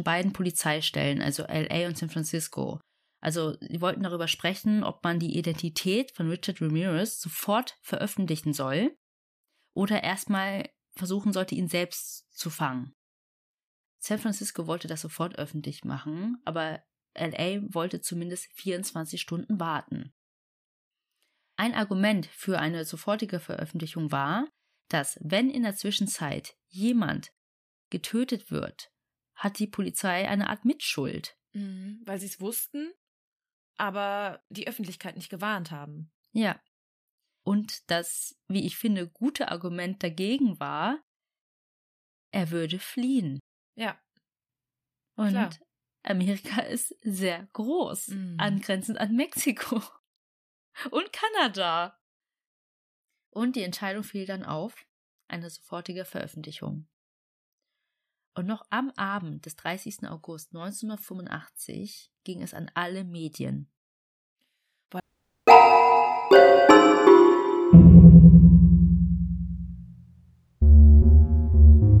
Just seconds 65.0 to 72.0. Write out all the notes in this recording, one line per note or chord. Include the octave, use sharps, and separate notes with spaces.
A#4 F5 F#5 G#5 A#5 B5
G4 C5 C#5 F5
D#4 G#4 C5 C6 E6
F4 G4
B1 E2 E3 F3
D2
D#2
D2
G#2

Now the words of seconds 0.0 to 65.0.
beiden Polizeistellen, also LA und San Francisco. Also sie wollten darüber sprechen, ob man die Identität von Richard Ramirez sofort veröffentlichen soll oder erstmal versuchen sollte, ihn selbst zu fangen. San Francisco wollte das sofort öffentlich machen, aber LA wollte zumindest 24 Stunden warten. Ein Argument für eine sofortige Veröffentlichung war, dass wenn in der Zwischenzeit jemand getötet wird, hat die Polizei eine Art Mitschuld. Mhm. Weil sie es wussten, aber die Öffentlichkeit nicht gewarnt haben. Ja. Und das, wie ich finde, gute Argument dagegen war, er würde fliehen. Ja. Und Klar. Amerika ist sehr groß, Mhm. angrenzend an Mexiko und Kanada. Und die Entscheidung fiel dann auf eine sofortige Veröffentlichung. Und noch am Abend des 30. August 1985 ging es an alle Medien. Boah,